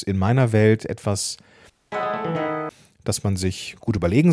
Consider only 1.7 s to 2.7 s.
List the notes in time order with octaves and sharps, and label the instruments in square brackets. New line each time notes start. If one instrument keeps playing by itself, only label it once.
[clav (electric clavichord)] G#3 [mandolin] E4 A4 D#5 F#5
[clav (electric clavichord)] G#3
A3
E3
[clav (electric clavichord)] D#3 [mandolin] E4 A4 D#5 F#5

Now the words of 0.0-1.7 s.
in meiner Welt etwas,